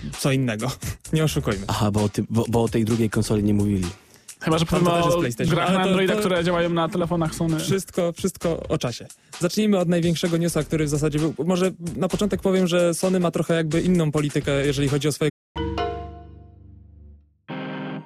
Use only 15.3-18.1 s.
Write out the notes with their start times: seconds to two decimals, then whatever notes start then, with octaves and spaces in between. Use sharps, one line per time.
15.56 D2 G2 D#4 E4 A#4
15.78 F4 G#4 A#4
17.50 D#3 G3 C4 A#5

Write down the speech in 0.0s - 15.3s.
co innego. Nie oszukujmy. Aha, bo o, ty, bo, bo o tej drugiej konsoli nie mówili. Chyba, że jest o PlayStation, grach na Androida, to- które działają na telefonach Sony. Wszystko, wszystko o czasie. Zacznijmy od największego newsa, który w zasadzie był. Może na początek powiem, że Sony ma trochę jakby inną politykę, jeżeli chodzi o swoje